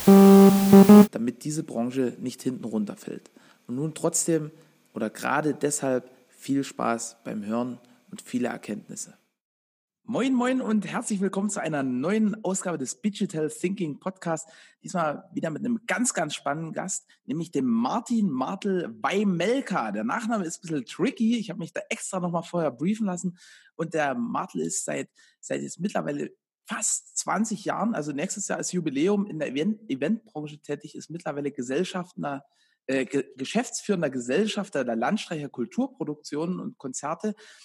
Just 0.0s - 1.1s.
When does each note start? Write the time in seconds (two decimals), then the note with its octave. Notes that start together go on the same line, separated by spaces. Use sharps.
0.07 G3
0.73 G3
0.89 G#3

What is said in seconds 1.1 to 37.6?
damit diese Branche nicht hinten runterfällt. Und nun trotzdem oder gerade deshalb viel Spaß beim Hören und viele Erkenntnisse. Moin, moin und herzlich willkommen zu einer neuen Ausgabe des Digital Thinking Podcast. Diesmal wieder mit einem ganz, ganz spannenden Gast, nämlich dem Martin Martel Weimelka. Der Nachname ist ein bisschen tricky. Ich habe mich da extra nochmal vorher briefen lassen. Und der Martel ist seit, seit jetzt mittlerweile fast 20 Jahren, also nächstes Jahr ist Jubiläum in der Event Eventbranche tätig, ist mittlerweile Gesellschafter äh, geschäftsführender Gesellschafter der Landstreicher Kulturproduktionen und Konzerte